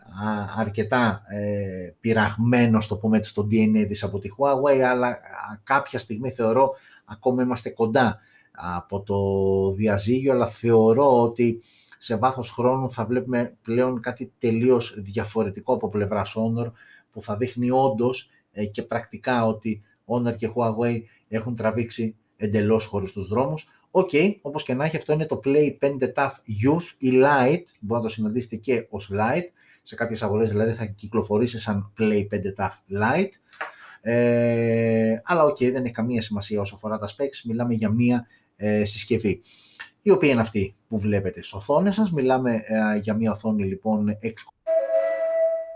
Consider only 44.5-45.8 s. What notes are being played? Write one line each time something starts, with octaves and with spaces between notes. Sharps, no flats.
E5
C#5
E5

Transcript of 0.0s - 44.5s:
αρκετά ε, πειραγμένο, στο πούμε έτσι, το DNA της από τη Huawei, αλλά κάποια στιγμή θεωρώ ακόμα είμαστε κοντά από το διαζύγιο, αλλά θεωρώ ότι σε βάθος χρόνου θα βλέπουμε πλέον κάτι τελείως διαφορετικό από πλευράς Honor, που θα δείχνει όντως και πρακτικά ότι Honor και Huawei έχουν τραβήξει εντελώς χωριστούς δρόμους. OK, okay, όπως και να έχει, αυτό είναι το Play 5T Youth ή Lite, μπορεί να το συναντήσετε και ως Lite, σε κάποιες αγορές δηλαδή θα κυκλοφορήσει σαν Play 5T Lite, ε, αλλά OK, okay, δεν έχει καμία σημασία όσο αφορά τα specs, μιλάμε για μία ε, συσκευή η οποία είναι αυτή που βλέπετε στις οθόνες σας. Μιλάμε ε, για μια οθόνη λοιπόν 6,6